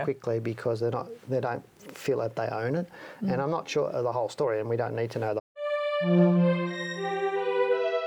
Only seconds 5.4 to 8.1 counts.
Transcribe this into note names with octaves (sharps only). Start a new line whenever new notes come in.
D5
F3
C5
A#6
G4
B4
E5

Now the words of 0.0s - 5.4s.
quickly because they're not, they don't feel that they own it. Mm. And I'm not sure of the whole story, and we don't need to know the